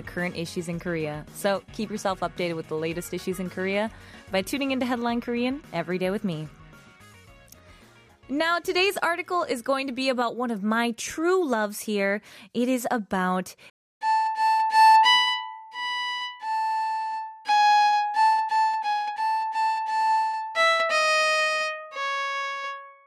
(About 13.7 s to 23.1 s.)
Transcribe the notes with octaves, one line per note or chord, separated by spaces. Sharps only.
A5
A5
A5
B5
B5
A5
G#5
A5
A5
G#5
A5
A5
A5
E5
D#5
C#5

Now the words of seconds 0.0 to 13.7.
the current issues in Korea. So keep yourself updated with the latest issues in Korea by tuning into Headline Korean every day with me. Now, today's article is going to be about one of my true loves here. It is about